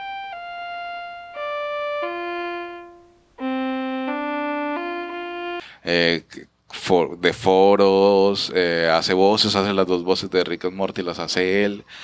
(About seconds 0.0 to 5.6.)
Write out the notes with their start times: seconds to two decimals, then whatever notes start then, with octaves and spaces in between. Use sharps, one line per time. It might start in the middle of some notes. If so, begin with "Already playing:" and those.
Already playing: G5
0.32 F5
1.35 D5
2.03 F4
3.39 C4
4.08 D4
4.76 F4
5.11 F4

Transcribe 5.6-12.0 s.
eh, for- de foros, eh, hace voces, hace las dos voces de Rick and Morty, las hace él.